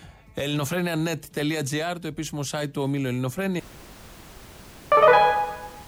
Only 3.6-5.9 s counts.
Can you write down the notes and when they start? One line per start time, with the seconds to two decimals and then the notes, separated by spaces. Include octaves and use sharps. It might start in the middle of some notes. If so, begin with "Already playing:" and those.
4.92 D5
4.97 A4
5.02 D#5
5.08 B4
5.13 G#5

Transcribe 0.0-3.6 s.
ελληνοφρένια.net.gr, το επίσημο site του ομίλου Ελληνοφρένια.